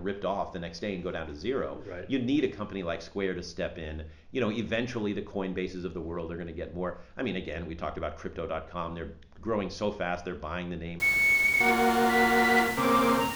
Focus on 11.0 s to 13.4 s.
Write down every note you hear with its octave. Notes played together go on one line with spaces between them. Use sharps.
C#7
A#3 F4 F#4
B6
C#3 A#3 C4 D6
A#5